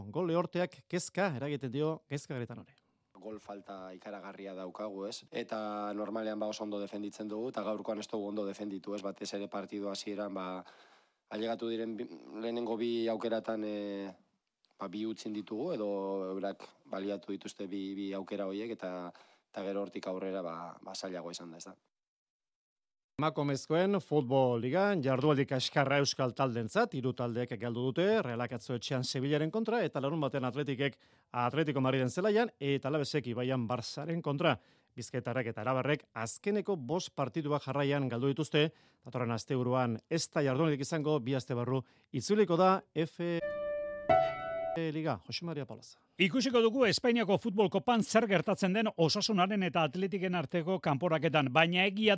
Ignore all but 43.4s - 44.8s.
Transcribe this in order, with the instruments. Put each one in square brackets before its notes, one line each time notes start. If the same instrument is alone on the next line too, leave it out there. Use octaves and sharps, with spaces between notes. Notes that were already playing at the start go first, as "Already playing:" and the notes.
Already playing: [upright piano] D5
E5 F#5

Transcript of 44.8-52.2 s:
Liga. Jose Maria Palaza. Ikusiko dugu Espainiako futbol kopan zer gertatzen den osasunaren eta atletiken arteko kanporaketan, baina egia